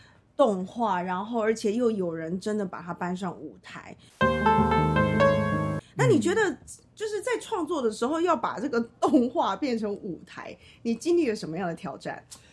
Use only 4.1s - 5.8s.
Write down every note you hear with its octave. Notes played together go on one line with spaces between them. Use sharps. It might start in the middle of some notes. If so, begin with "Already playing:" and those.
D#2 C5
G#3
A4
D#2
A4
D#3
G#2 C5
A3
C#5
G#2
D#3